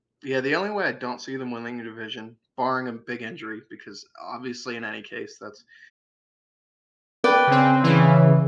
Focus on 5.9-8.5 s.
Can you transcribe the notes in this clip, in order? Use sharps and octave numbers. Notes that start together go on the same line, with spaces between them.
B4 D5 G5
C#3 C4
C#3 E3